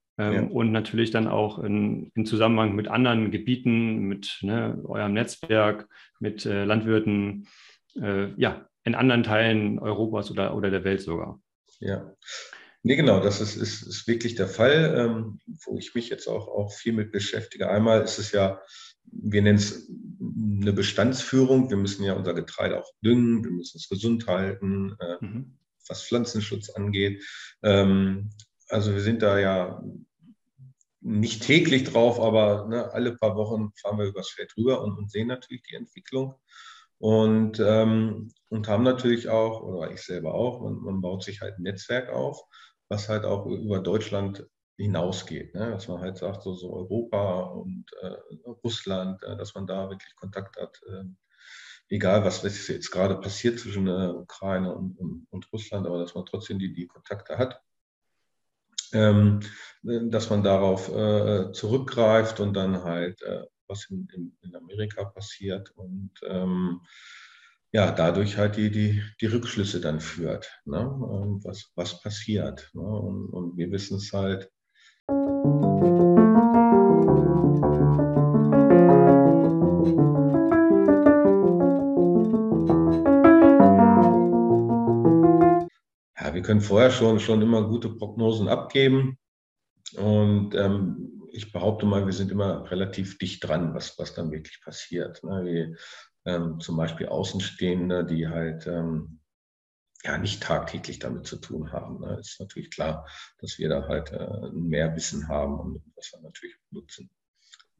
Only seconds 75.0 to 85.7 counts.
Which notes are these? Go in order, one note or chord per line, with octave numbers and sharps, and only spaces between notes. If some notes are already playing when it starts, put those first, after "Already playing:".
C#4
C#4
D3
G2
F3
F3
A3
A#3
A#3
G3
E3
D2
F3
D3
D2
D3
D4
D3
A3
C#4
F3
C#3
C#4
E3
E3
F2
E3
D3
C#4
E4
E4
G3
D4
D4
G3
F3
C#4
C#4
F3
A3
A3
E2
E2
E4
C#4
E4
C#4
G2
A#3
F3
F3
A#3
A#2
A#3
A#2
E3
F4
F4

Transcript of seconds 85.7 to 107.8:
ja, wir können vorher schon, schon immer gute Prognosen abgeben. Und ähm, ich behaupte mal, wir sind immer relativ dicht dran, was, was dann wirklich passiert. Ne? Wie, ähm, zum Beispiel Außenstehende, die halt ähm, ja nicht tagtäglich damit zu tun haben. Ne? Ist natürlich klar, dass wir da halt äh, mehr Wissen haben und das wir natürlich nutzen.